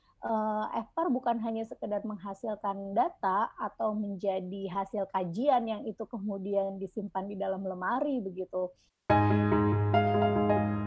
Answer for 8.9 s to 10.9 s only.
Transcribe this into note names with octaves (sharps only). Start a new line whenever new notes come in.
G#2 D#5 G#5
G#3
G#2
G#2
G#3 F5
G#3
F5
G#2
D#5 G#5
G#3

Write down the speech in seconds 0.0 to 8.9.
uh, eh, FPAR bukan hanya sekedar menghasilkan data atau menjadi hasil kajian yang itu kemudian disimpan di dalam lemari begitu.